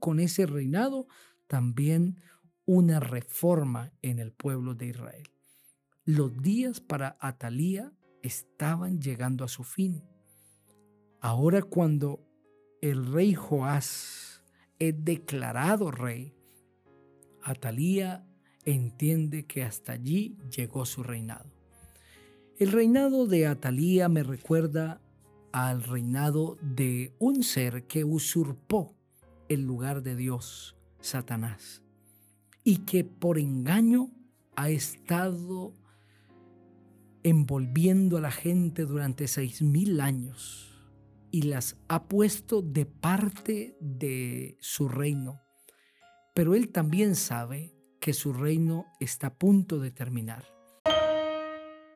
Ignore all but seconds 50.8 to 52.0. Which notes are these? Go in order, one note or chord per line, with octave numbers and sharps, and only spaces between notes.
D#4 G7